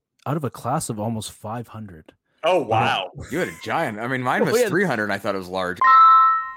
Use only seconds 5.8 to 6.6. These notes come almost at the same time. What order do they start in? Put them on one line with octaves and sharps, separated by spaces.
C6 A#6 E6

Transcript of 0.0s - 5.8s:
out of a class of almost 500. Oh wow. you had a giant. I mean, mine was had- 300. and I thought it was large.